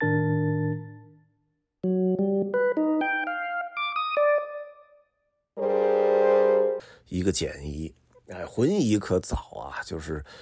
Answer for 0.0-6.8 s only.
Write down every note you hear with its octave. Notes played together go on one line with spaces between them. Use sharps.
A2 D#3 D4 A#4 A5 A6
F#3
G3
B4
D#4
G5
F5
D6
D#6
D5
G2 G3 G#4 A#4 C5